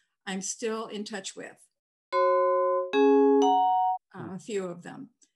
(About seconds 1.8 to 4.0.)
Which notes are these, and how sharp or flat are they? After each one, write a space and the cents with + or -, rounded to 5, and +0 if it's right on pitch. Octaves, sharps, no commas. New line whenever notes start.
F#4 +0 C#5 -40 C6 -35
C#4 -15 G#4 +0 G#5 +20
F#5 +0 A#5 +0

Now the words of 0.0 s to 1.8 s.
I'm still in touch with